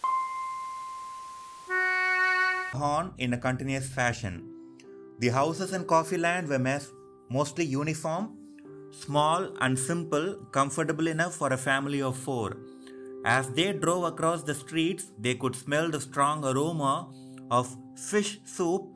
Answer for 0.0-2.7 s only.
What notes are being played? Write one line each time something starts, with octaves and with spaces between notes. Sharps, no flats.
C6
F#4